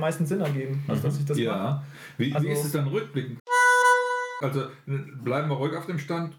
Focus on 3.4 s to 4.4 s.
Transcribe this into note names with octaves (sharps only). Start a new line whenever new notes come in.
B4
B4